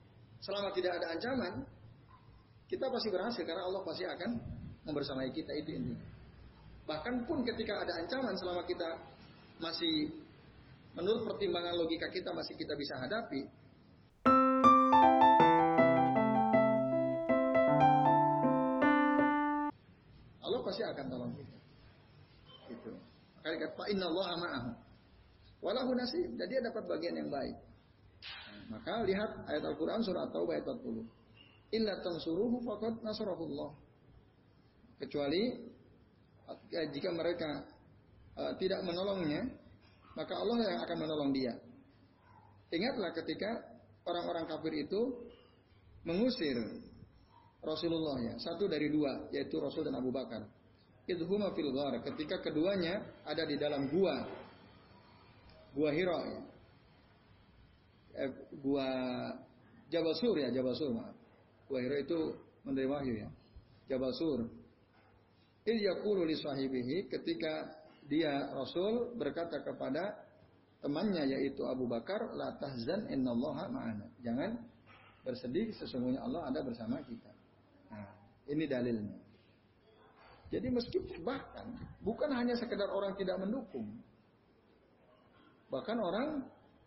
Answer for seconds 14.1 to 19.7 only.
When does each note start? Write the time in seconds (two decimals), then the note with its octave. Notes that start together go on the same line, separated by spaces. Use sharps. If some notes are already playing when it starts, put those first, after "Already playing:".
14.26 C4 E6
14.64 C4 D6
14.92 A5
15.02 E4 G5
15.21 A5
15.40 E3 A5
15.59 G5
15.78 C3 E5
15.97 G5
16.16 A3 E5
16.35 G5
16.53 C3 E5
16.92 E4
17.29 C4 E5
17.55 E5
17.68 D3
17.80 G5
18.05 E4 A5
18.43 C4
18.82 D4
19.19 D4